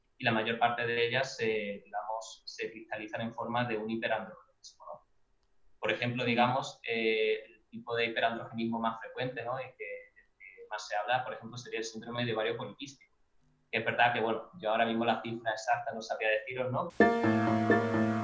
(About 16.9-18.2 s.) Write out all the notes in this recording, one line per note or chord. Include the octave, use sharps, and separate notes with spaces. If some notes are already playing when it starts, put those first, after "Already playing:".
A#3 A6
A2
A2
A#3 A6
A2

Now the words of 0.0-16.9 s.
Y la mayor parte de ellas, digamos, se cristalizan en forma de un hiperandrogenismo. ¿no? Por ejemplo, digamos, eh, el tipo de hiperandrogenismo más frecuente ¿no? que, más se habla, por ejemplo, sería el síndrome de ovario poliquístico es verdad que, bueno, yo ahora mismo la cifra exacta no sabría deciros, ¿no?